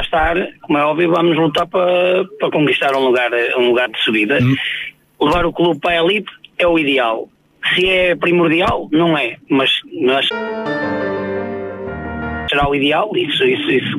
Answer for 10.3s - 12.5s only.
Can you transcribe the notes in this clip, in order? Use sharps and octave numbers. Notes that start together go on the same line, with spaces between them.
A3 A#4
A3
D3 D5
G2 C5
G3 D5
G3 C5
A#3
G3
G3 C5
D#2 A#4
D#2 A#4
D#2 A#4